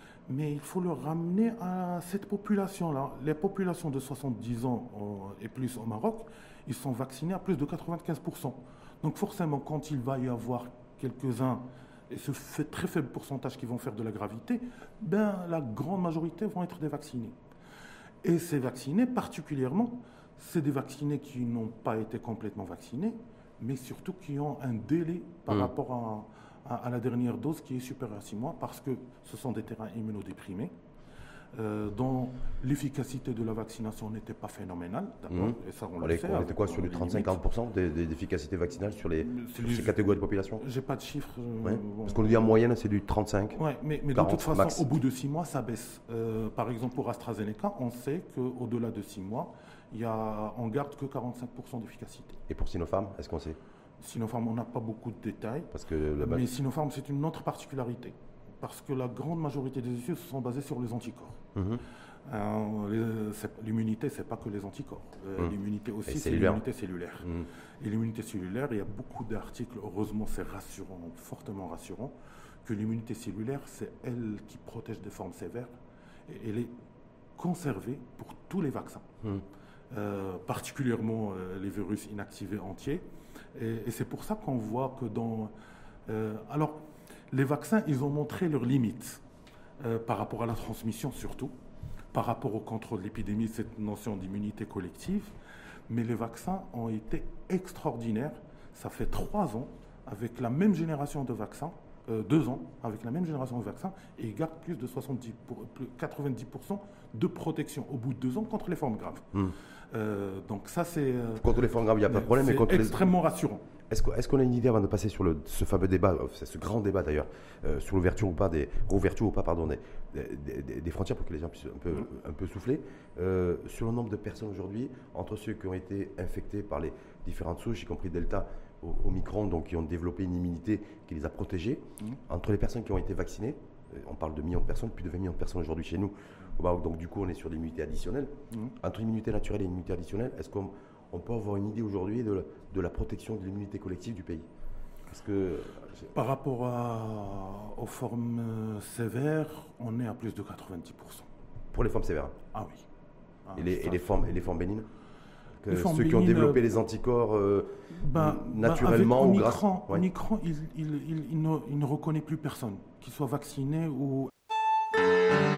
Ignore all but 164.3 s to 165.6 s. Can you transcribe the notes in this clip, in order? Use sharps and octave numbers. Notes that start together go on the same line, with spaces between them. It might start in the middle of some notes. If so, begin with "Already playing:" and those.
A5
F#2 A4 A6
F#2 D3 G3